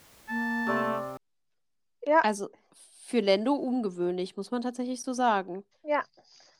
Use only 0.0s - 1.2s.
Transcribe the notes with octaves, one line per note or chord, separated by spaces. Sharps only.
A#3 A5
C3 A3 D5 C6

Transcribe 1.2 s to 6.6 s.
Ja. Also für Lando ungewöhnlich, muss man tatsächlich so sagen.